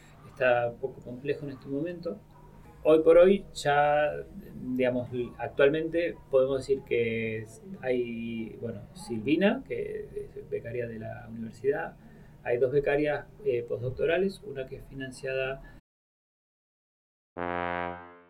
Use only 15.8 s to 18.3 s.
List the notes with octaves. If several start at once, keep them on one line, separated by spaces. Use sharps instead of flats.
F2